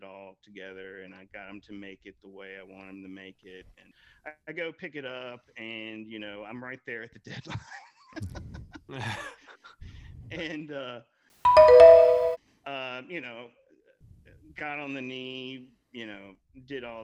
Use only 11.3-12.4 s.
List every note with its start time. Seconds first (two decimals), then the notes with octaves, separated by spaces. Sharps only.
11.45 B5
11.57 D#5
11.68 B4
11.80 E5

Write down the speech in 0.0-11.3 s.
all together, and I got him to make it the way I want him to make it. And I, I go pick it up, and you know, I'm right there at the deadline. and uh,